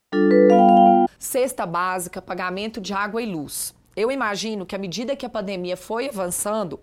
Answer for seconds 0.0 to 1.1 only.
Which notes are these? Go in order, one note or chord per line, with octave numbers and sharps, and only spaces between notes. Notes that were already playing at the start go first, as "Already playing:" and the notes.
G3 D4 F4 A4
B4
G3 B3 F4 F5
G5
F5
G5
B3 F4